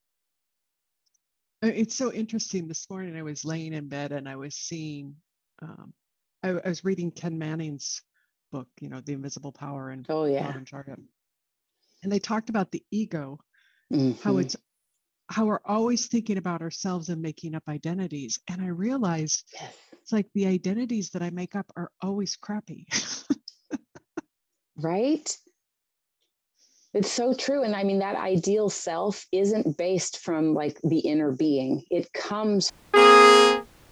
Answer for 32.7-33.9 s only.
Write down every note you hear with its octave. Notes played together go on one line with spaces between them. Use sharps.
A#3 C4 G#4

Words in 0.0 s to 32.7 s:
it's so interesting. This morning I was laying in bed and I was seeing, um, I, I was reading Ken Manning's book, you know, The Invisible Power and oh yeah, and they talked about the ego, mm-hmm. how it's how we're always thinking about ourselves and making up identities. And I realized yes. it's like the identities that I make up are always crappy. right? It's so true. And I mean, that ideal self isn't based from like the inner being, it comes